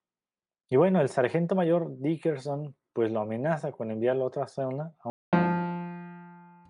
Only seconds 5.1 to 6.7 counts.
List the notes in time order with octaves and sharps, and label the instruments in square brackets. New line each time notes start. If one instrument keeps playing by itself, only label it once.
[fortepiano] F3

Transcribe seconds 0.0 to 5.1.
Y bueno, el sargento mayor Dickerson pues lo amenaza con enviarlo a otra zona, a